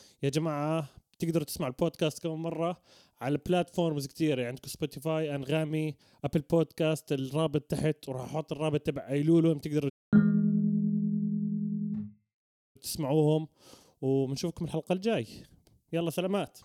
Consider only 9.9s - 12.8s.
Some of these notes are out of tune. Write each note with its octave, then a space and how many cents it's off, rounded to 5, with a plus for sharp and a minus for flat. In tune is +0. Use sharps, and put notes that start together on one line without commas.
E3 -15 G#3 +0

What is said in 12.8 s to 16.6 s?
تسمعوهم. وبنشوفكم الحلقة الجاي. يلا سلامات.